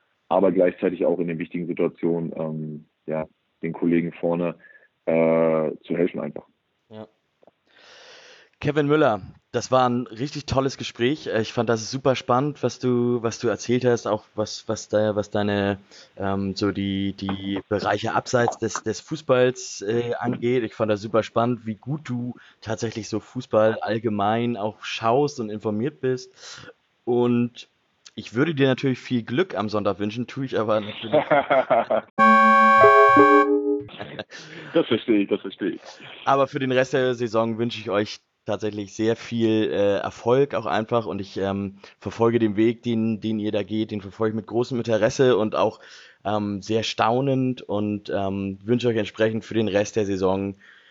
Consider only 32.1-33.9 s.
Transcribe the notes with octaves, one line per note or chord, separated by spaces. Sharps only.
A3 C#5 G5
G#4 E5
D4 G#4